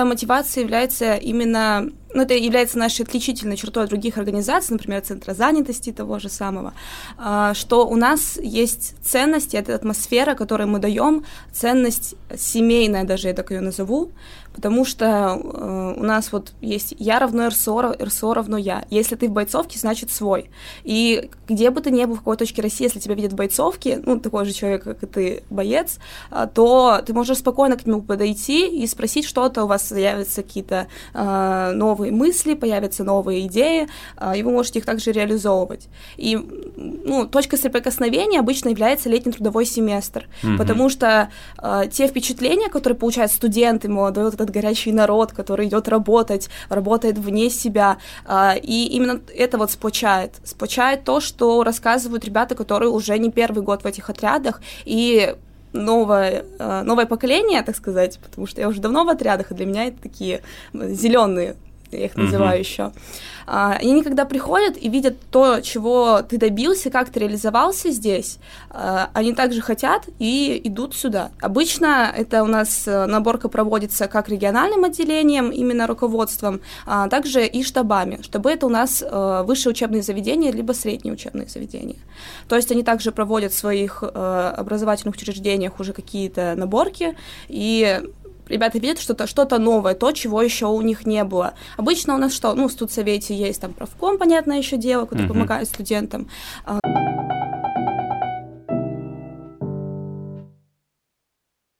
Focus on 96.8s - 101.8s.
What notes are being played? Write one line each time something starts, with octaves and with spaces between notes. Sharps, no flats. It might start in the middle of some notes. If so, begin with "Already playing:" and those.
C2 C3 D#3 F#5
G5
F#5
G5
F#5
G5
F#5
G5
C2 B2 F#5
G5
F#5
G5
F#5
C2 C3 D#3 E5
G2 D3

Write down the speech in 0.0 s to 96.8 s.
мотивацией является именно ну, это является нашей отличительной чертой от других организаций, например, Центра занятости того же самого, а, что у нас есть ценность, это атмосфера, которую мы даем, ценность семейная даже, я так ее назову, потому что э, у нас вот есть я равно РСО, РСО равно я. Если ты в бойцовке, значит свой. И где бы ты ни был, в какой точке России, если тебя видят в бойцовке, ну, такой же человек, как и ты, боец, а, то ты можешь спокойно к нему подойти и спросить что-то, у вас появятся какие-то э, новые мысли, появятся новые идеи, э, и вы можете их также реализовывать. И, ну, точка соприкосновения обычно является летний трудовой семестр, mm-hmm. потому что э, те впечатления, которые получают студенты, молодой вот этот горячий народ, который идет работать, работает вне себя. А, и именно это вот сплочает. Сплочает то, что рассказывают ребята, которые уже не первый год в этих отрядах, и новое, э, новое поколение, так сказать, потому что я уже давно в отрядах, и для меня это такие зеленые я их называю uh-huh. еще. А, они когда приходят и видят то, чего ты добился, как ты реализовался здесь, а, они также хотят и идут сюда. Обычно это у нас э, наборка проводится как региональным отделением, именно руководством, а также и штабами. Штабы это у нас э, высшие учебные заведения, либо средние учебные заведения. То есть они также проводят в своих э, образовательных учреждениях уже какие-то наборки, и ребята видят что-то что новое, то, чего еще у них не было. Обычно у нас что? Ну, в студсовете есть там правком, понятное еще дело, который uh-huh. помогает студентам, а,